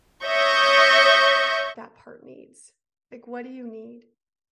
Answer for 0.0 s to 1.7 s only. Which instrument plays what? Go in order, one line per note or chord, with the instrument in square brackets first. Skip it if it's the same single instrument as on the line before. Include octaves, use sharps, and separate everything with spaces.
[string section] C#5 E5 C#6 D#6 G6 A#6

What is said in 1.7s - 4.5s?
that part needs. Like, what do you need?